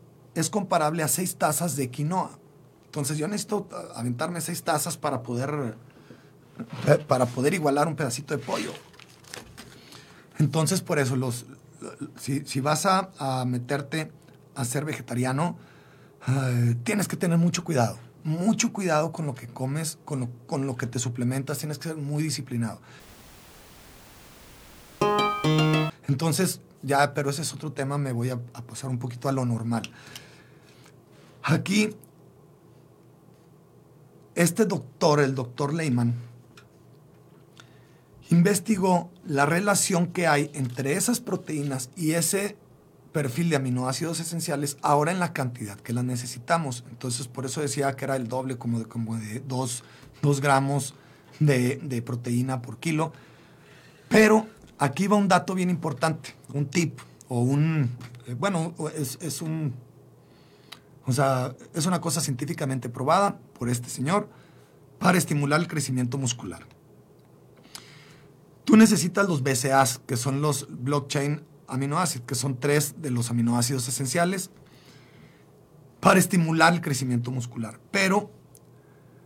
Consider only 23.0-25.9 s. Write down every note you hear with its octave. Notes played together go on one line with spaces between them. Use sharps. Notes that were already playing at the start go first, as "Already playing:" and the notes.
G#3
G5
D#3
F5
E5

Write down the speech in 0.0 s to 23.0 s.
es comparable a seis tazas de quinoa. Entonces yo necesito aventarme seis tazas para poder para poder igualar un pedacito de pollo. Entonces, por eso, los, si, vas a, meterte a ser vegetariano, eh, tienes que tener mucho cuidado. Mucho cuidado con lo que comes, con lo, con lo que te suplementas, tienes que ser muy disciplinado.